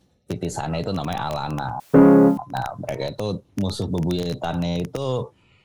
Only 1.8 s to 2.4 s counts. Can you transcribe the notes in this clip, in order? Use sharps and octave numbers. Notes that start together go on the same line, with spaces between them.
C#3 F3 G#3 C#4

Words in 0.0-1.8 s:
titisannya itu namanya Alana.